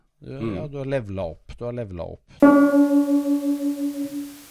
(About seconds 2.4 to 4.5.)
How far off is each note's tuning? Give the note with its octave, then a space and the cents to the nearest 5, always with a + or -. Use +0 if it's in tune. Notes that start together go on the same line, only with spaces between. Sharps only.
D4 -45 C#5 +0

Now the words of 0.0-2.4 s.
Du, ja, du har levela opp, du har levela opp.